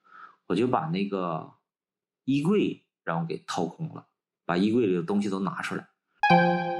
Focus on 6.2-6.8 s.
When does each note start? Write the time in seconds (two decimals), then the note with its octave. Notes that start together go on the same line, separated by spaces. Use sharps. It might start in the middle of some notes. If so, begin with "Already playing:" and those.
6.23 G#5
6.30 F3 G5